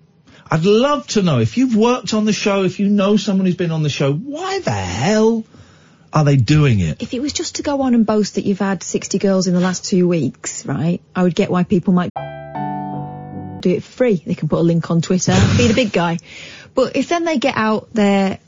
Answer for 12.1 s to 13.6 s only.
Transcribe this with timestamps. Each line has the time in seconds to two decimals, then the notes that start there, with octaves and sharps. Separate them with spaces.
12.16 D2 E5 G5
12.55 D3 G3 F#5 A5
12.93 G1
13.32 G2 F#3